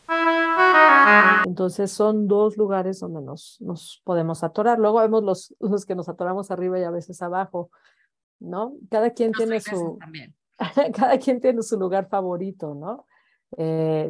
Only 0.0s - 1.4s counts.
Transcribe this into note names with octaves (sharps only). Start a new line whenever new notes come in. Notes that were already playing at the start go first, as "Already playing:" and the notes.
E4
E4
F#4
D#4
C#4
G#3
F#3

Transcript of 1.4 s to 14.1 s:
Entonces son dos lugares donde nos, nos podemos atorar. Luego vemos los, los que nos atoramos arriba y a veces abajo, ¿no? Cada quien tiene su... También cada quien tiene su lugar favorito, ¿no? Eh,